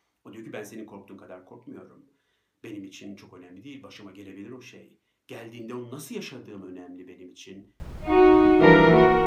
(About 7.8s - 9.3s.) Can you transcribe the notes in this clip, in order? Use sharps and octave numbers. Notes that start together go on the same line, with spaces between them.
D#4 F#4
E3 F3 G3 D4 A#4
A#3 F#4 A#4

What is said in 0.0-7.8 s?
O diyor ki ben senin korktuğun kadar korkmuyorum. Benim için çok önemli değil. Başıma gelebilir o şey. Geldiğinde onu nasıl yaşadığım önemli benim için.